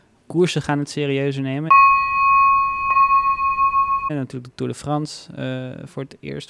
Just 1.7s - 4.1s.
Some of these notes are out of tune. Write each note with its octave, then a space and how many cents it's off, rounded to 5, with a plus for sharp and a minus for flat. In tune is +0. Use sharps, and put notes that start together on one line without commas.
C#6 -20
C#6 -30